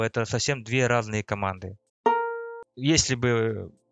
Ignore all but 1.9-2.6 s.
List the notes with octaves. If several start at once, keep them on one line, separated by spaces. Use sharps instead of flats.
A#4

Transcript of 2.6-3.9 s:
Если бы